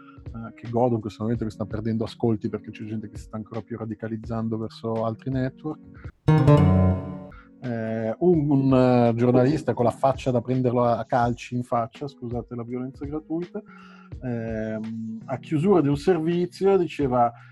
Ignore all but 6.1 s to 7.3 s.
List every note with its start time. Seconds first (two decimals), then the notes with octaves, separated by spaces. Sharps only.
6.28 D#3
6.38 C3
6.48 D3
6.57 F#2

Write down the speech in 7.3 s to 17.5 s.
eh, un, un, eh, giornalista con la faccia da prenderlo a calci in faccia, scusate la violenza gratuita, ehm, a chiusura di un servizio diceva